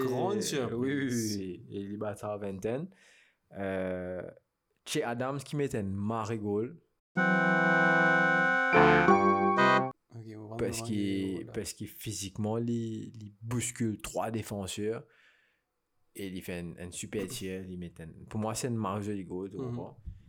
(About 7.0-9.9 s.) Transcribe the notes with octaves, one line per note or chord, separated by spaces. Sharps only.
E3 F#3 C4 F#5
D2 F3 A4 D7
G2 G3 F4 G4 G5 C#6
C3 B4 C5 D#5